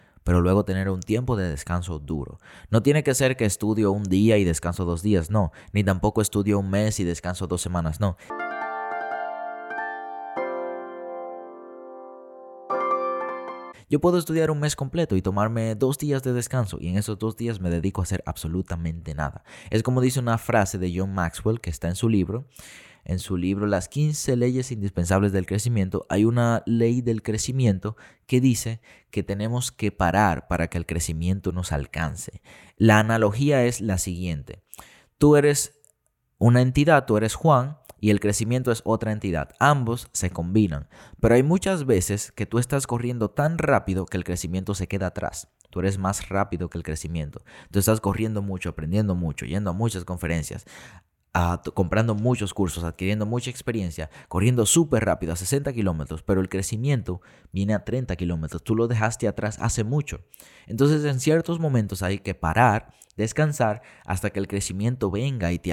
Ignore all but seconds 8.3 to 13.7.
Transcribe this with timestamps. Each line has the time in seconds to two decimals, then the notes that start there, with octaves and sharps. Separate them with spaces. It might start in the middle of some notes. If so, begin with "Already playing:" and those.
Already playing: A3 D4 F4 A5
8.39 F5
8.51 G5
8.61 A5
8.91 F5
9.01 G5
9.11 F5
9.70 G5
9.78 A5
10.36 G3 C4 F4 C6
12.70 G3 C4 F4 D6
12.80 C6
12.91 D6
13.21 A5
13.29 C6
13.48 C6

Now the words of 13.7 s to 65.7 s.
Yo puedo estudiar un mes completo y tomarme dos días de descanso y en esos dos días me dedico a hacer absolutamente nada. Es como dice una frase de John Maxwell que está en su libro. En su libro Las 15 leyes indispensables del crecimiento hay una ley del crecimiento que dice que tenemos que parar para que el crecimiento nos alcance. La analogía es la siguiente. Tú eres una entidad, tú eres Juan, y el crecimiento es otra entidad. Ambos se combinan. Pero hay muchas veces que tú estás corriendo tan rápido que el crecimiento se queda atrás. Tú eres más rápido que el crecimiento. Tú estás corriendo mucho, aprendiendo mucho, yendo a muchas conferencias, comprando muchos cursos, adquiriendo mucha experiencia, corriendo súper rápido a 60 kilómetros, pero el crecimiento viene a 30 kilómetros. Tú lo dejaste atrás hace mucho. Entonces en ciertos momentos hay que parar descansar hasta que el crecimiento venga y te